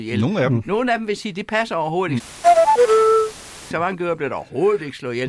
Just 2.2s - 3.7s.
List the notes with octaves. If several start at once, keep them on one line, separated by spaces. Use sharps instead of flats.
F5
E5
A5
B4
A4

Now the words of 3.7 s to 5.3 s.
Så mange jøder blev der overhovedet ikke slået ihjel.